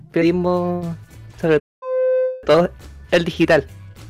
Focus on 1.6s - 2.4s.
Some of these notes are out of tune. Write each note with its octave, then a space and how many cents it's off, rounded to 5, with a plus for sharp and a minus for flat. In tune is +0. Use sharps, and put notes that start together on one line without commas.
C5 -30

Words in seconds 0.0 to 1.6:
periodismo, sobre